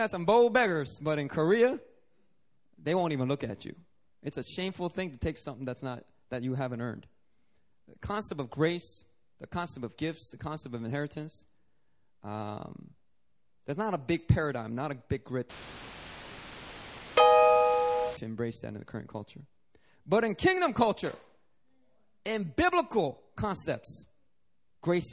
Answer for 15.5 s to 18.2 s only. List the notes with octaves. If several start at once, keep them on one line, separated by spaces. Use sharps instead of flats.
B4 D#5 G#5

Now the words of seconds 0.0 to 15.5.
got some bold beggars. But in Korea, they won't even look at you. It's a shameful thing to take something that's not, that you haven't earned. The concept of grace, the concept of gifts, the concept of inheritance, um, there's not a big paradigm, not a big grit